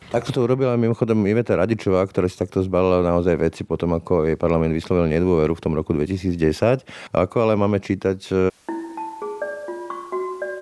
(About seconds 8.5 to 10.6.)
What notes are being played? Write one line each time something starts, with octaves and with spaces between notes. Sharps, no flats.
E4
A5
G#4
D5
F4
C#6
F#4
D5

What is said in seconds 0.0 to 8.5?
Takto to urobila mimochodom Iveta Radičová, ktorá si takto zbalila naozaj veci potom, ako jej parlament vyslovil nedôveru v tom roku 2010. Ako ale máme čítať e,